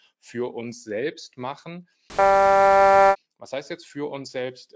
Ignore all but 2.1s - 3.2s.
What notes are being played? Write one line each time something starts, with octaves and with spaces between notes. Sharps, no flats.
G3